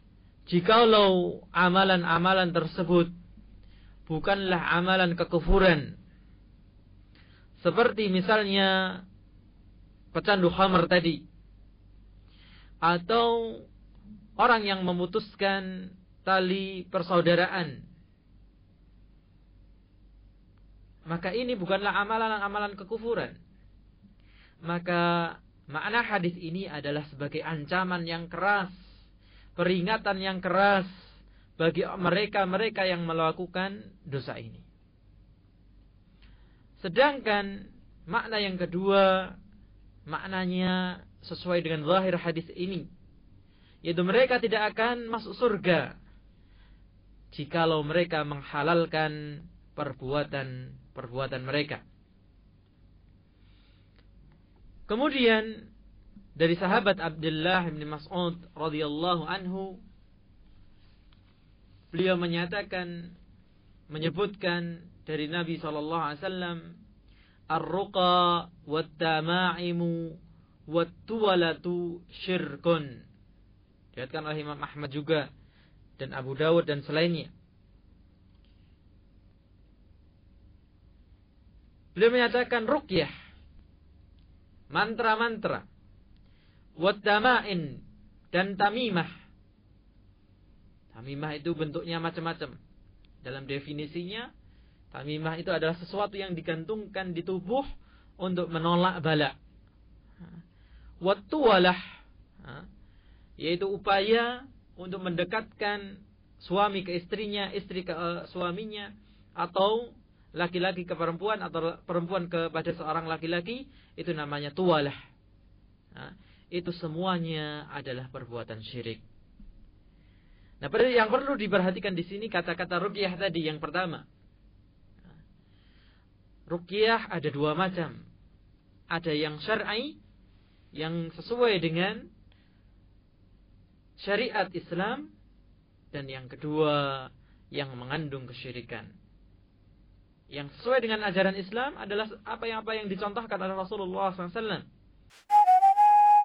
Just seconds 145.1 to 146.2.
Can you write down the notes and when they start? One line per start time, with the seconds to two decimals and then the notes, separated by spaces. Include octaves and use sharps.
145.31 G#5
145.46 F#5
145.61 G5
145.76 G#5